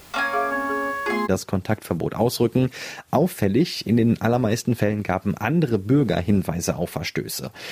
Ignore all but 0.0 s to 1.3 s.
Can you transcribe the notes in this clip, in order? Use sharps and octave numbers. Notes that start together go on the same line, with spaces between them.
A#3 C#4 G#5
G#4 E5 F5 D6
C4 C#5
G#4
A3 B3 F4 G#4 C6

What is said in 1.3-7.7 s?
das Kontaktverbot ausrücken. Auffällig, in den allermeisten Fällen gaben andere Bürger Hinweise auf Verstöße.